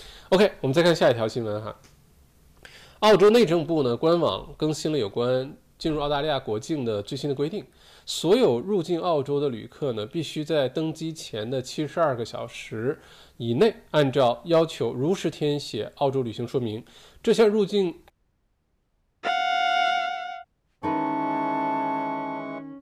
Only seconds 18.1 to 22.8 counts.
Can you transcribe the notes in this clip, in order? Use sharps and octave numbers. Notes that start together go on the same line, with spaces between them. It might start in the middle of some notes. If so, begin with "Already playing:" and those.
F5 F#5
D#3 E3 G#3 C#4 D#4 B4 A5 C#6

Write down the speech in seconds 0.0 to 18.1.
OK，我们再看下一条新闻哈。澳洲内政部呢官网更新了有关进入澳大利亚国境的最新的规定。所有入境澳洲的旅客呢，必须在登机前的七十二个小时以内，按照要求如实填写澳洲旅行说明。这项入境